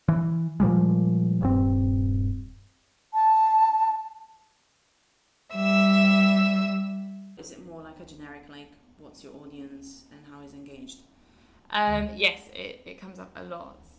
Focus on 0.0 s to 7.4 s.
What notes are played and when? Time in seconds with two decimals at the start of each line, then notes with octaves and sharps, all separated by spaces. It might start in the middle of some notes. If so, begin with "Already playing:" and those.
0.08 E3
0.60 A#2 F3 G3 G#3
1.41 D#1 G2 C4
3.14 A5
5.55 G3 E5 E6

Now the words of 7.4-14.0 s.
is it more like a generic like what's your audience and how is engaged? Um, yes it, it comes up a lot